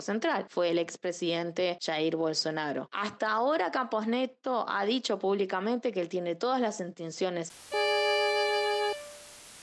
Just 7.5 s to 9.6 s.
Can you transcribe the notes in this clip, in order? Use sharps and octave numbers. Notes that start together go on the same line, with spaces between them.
G#4 D5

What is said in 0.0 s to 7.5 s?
Central, fue el expresidente Jair Bolsonaro. Hasta ahora Campos Neto ha dicho públicamente que él tiene todas las intenciones